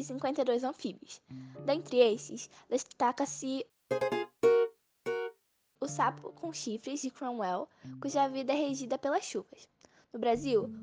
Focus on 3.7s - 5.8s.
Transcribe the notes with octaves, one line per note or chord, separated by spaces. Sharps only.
G#4 C5
G#4 C5
F4 G#4
F#4 A#4
F#4 A#4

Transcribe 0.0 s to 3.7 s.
52 anfíbios. Dentre esses, destaca-se